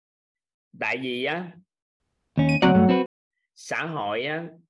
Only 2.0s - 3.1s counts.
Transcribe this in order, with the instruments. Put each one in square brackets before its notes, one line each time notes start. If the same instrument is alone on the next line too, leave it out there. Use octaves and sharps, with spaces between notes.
[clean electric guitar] D#2 C#4
[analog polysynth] D#7
[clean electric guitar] D2 C4 D5 [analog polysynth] F#3 F#5
[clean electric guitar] G2 A3
C4 F#4 B4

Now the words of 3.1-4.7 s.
xã hội á